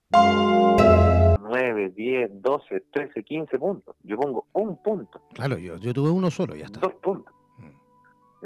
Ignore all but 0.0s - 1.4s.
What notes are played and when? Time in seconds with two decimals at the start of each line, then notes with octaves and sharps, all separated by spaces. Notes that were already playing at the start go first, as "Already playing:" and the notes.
0.14 F#2 G#3 F5 C6
0.78 F2 E5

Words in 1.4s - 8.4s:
9, 10, 12, 13, 15 puntos. Yo pongo un punto. Claro, yo, yo tuve uno solo, ya está. Dos puntos. Mm.